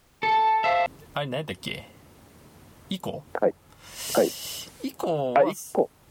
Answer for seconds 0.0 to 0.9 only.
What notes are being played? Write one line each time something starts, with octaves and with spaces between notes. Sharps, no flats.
A4 A5
C5 E5 F5